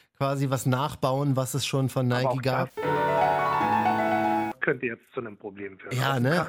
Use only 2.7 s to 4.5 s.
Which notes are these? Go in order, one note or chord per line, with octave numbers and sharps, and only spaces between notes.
A4
F#2 D3 F#3 B4
D5
E5
G#5
F#5
C#6
B5
A5
A2 E3 G#5
A5
F#5
E5
F#5
G#5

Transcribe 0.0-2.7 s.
quasi was nachbauen, was es schon von Nike Aber auch gab.